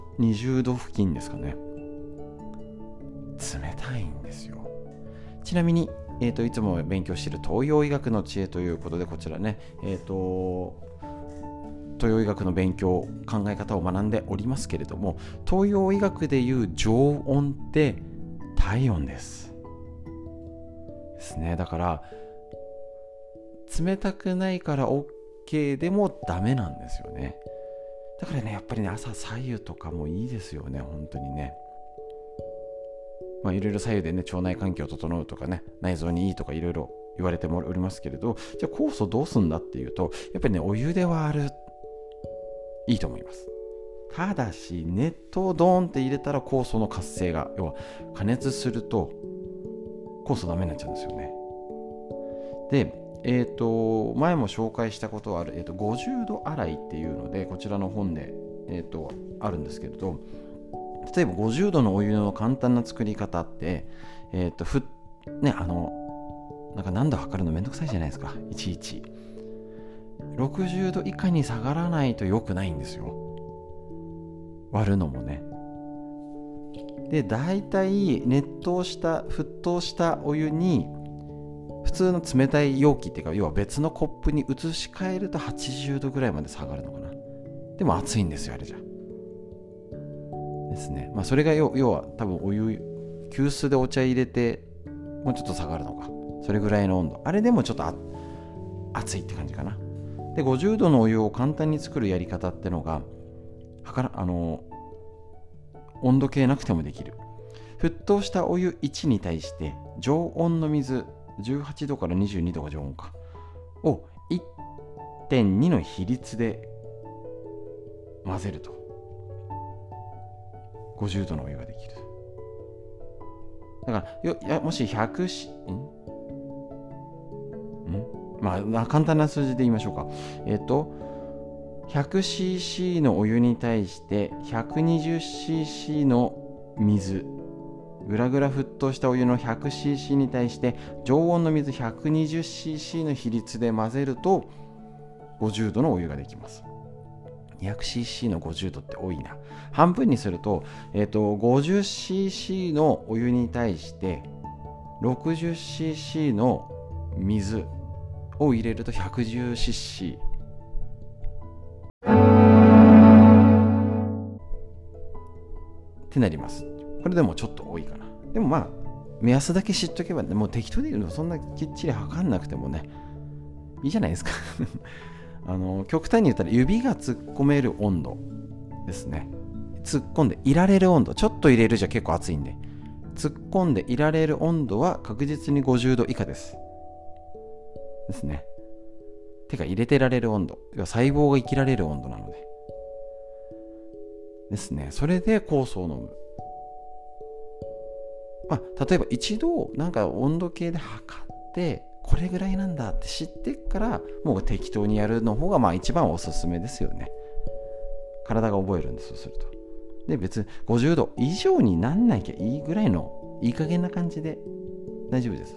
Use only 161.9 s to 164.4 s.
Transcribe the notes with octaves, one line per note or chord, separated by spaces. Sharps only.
G2 A3 B3 C#4